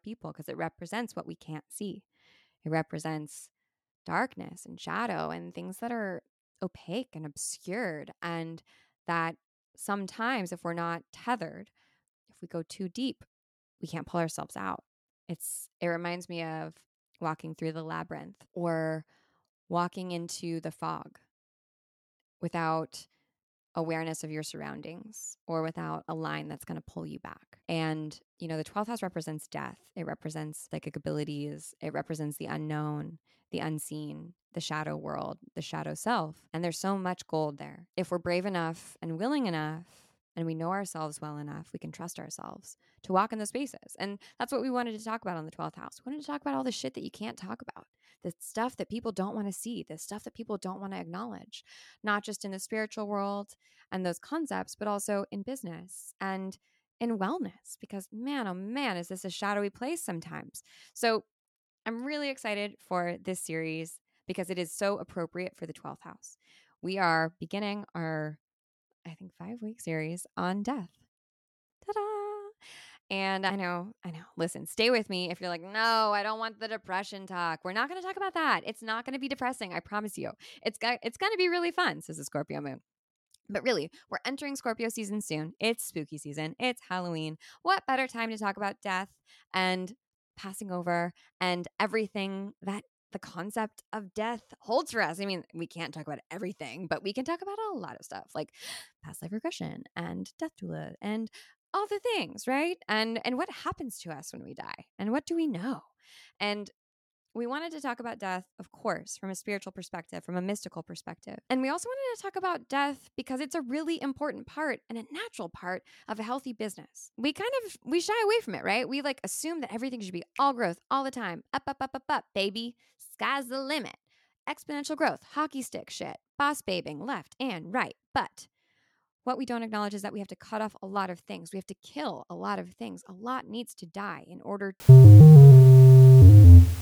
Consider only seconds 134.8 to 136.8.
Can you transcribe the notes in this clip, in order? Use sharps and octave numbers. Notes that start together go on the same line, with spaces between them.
C3
G#2
D#3
C#3
C3
F#2
G#2
F2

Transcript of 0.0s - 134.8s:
people because it represents what we can't see. It represents darkness and shadow and things that are opaque and obscured. And that sometimes, if we're not tethered, if we go too deep, we can't pull ourselves out. It's it reminds me of walking through the labyrinth or walking into the fog without awareness of your surroundings or without a line that's going to pull you back. And, you know, the 12th house represents death, it represents psychic abilities, it represents the unknown, the unseen, the shadow world, the shadow self. And there's so much gold there. If we're brave enough and willing enough and we know ourselves well enough, we can trust ourselves to walk in those spaces. And that's what we wanted to talk about on the 12th house. We wanted to talk about all the shit that you can't talk about, the stuff that people don't want to see, the stuff that people don't want to acknowledge, not just in the spiritual world and those concepts, but also in business and in wellness. Because man, oh man, is this a shadowy place sometimes? So I'm really excited for this series because it is so appropriate for the 12th house. We are beginning our I think, five week series on death. Ta da! And I know, I know. Listen, stay with me if you're like, no, I don't want the depression talk. We're not going to talk about that. It's not going to be depressing. I promise you. It's got, it's going to be really fun, says the Scorpio moon. But really, we're entering Scorpio season soon. It's spooky season. It's Halloween. What better time to talk about death and passing over and everything that the concept of death holds for us. I mean, we can't talk about everything, but we can talk about a lot of stuff like past life regression and death doula and all the things, right? And and what happens to us when we die? And what do we know? And we wanted to talk about death, of course, from a spiritual perspective, from a mystical perspective. And we also wanted to talk about death because it's a really important part and a natural part of a healthy business. We kind of we shy away from it, right? We like assume that everything should be all growth all the time. Up up up up up, baby. Sky's the limit. Exponential growth, hockey stick shit, boss babing left and right. But what we don't acknowledge is that we have to cut off a lot of things. We have to kill a lot of things. A lot needs to die in order